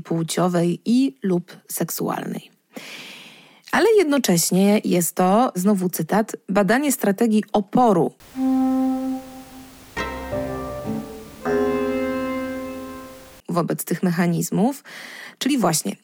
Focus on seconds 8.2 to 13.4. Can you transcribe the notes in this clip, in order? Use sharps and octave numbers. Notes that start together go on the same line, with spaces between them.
C4
C2 A#4 C5 E5
D#2 C3 D5
D#3 A3 C#4
E2 C4 C5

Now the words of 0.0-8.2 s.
płciowej i lub seksualnej. Ale jednocześnie jest to, znowu cytat, badanie strategii oporu